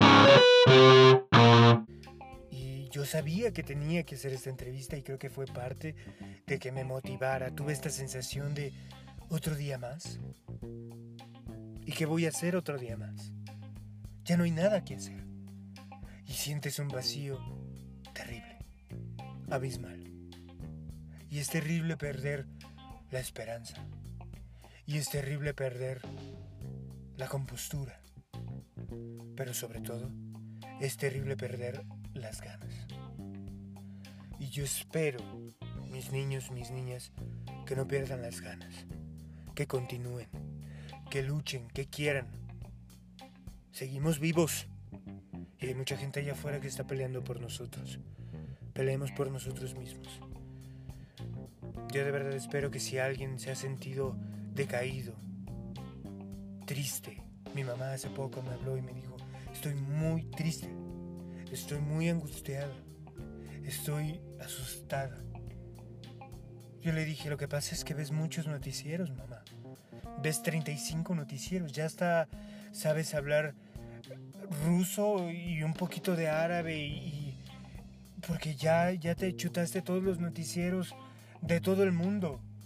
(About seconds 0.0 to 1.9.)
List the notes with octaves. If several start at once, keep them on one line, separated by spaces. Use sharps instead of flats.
G#2 C#4
C3 C#5
B4
C3 G4
B1 A#2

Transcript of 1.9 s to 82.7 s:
Y yo sabía que tenía que hacer esta entrevista y creo que fue parte de que me motivara. Tuve esta sensación de otro día más. ¿Y que voy a hacer otro día más? Ya no hay nada que hacer. Y sientes un vacío terrible, abismal. Y es terrible perder la esperanza. Y es terrible perder la compostura. Pero sobre todo, es terrible perder las ganas. Y yo espero, mis niños, mis niñas, que no pierdan las ganas, que continúen, que luchen, que quieran. Seguimos vivos. Y hay mucha gente allá afuera que está peleando por nosotros. Peleemos por nosotros mismos. Yo de verdad espero que si alguien se ha sentido decaído, triste, mi mamá hace poco me habló y me dijo, estoy muy triste, estoy muy angustiada, estoy asustada. Yo le dije, lo que pasa es que ves muchos noticieros, mamá. Ves 35 noticieros, ya hasta sabes hablar ruso y un poquito de árabe y, porque ya ya te chutaste todos los noticieros de todo el mundo.